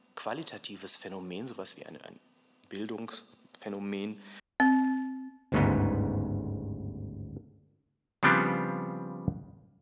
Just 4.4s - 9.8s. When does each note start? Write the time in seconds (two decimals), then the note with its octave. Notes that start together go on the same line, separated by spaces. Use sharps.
4.60 C4
5.52 G1 D2 G#2 C#3 B3 D#4
8.23 C#3 F3 G3 B3 C4 D4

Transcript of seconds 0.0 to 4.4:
qualitatives Phänomen, sowas wie ein, ein Bildungsphänomen,